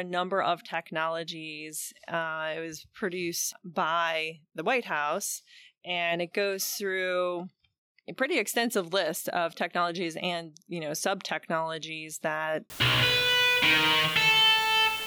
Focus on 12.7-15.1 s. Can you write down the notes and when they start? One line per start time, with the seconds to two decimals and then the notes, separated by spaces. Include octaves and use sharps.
12.81 B1
13.02 B4
13.63 D#3
14.17 A4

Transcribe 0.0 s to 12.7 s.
number of technologies. Uh, it was produced by the White House, and it goes through a pretty extensive list of technologies and you know sub technologies that